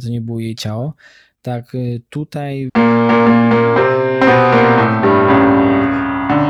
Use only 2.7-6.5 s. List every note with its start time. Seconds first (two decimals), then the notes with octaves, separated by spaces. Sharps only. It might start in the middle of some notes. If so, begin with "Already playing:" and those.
2.75 A#2 A#3
3.09 A#2 A#3
3.26 A#2 A#3
3.51 A#2 A#3
3.76 C3 C4
4.21 C4
4.27 B2 B3
4.52 A#2 A#3
4.78 A2 A3
5.03 G2 G3
5.28 C#2 C#3
6.30 D3